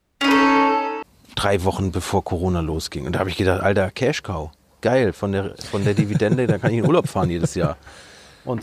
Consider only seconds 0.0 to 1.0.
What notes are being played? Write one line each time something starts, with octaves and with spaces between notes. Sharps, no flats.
C#4 D#4 A4 B4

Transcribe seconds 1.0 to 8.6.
drei Wochen bevor Corona losging. Und da habe ich gedacht, alter Cash Cow, geil, von der, von der Dividende, da kann ich in Urlaub fahren jedes Jahr. Und